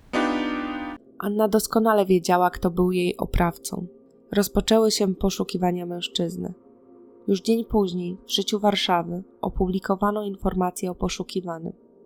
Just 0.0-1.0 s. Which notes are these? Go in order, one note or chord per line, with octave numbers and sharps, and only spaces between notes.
B3 D4 D#4 F4 G4 B4